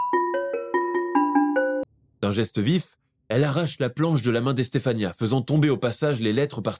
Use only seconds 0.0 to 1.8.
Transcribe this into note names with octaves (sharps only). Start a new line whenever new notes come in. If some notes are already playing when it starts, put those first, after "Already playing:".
Already playing: B5
F4
C#5
A#4
F4
F4
D4 B5
D4
C5